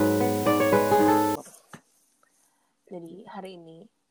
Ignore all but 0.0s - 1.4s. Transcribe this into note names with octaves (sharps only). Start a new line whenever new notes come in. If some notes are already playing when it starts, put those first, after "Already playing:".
Already playing: G#2 F#3 B4
B3
G#2 D5
C#5
G#3 B4
G#4
G#2
A4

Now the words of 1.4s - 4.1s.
Maaf. Jadi hari ini